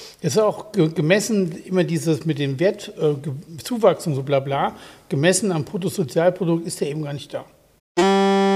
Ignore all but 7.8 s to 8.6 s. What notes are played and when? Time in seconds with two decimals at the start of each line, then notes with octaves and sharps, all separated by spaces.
7.98 F3
8.02 G3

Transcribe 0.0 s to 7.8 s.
Das ist auch ge- gemessen, immer dieses mit dem Wert, äh, und so bla bla, gemessen am Bruttosozialprodukt ist der eben gar nicht da.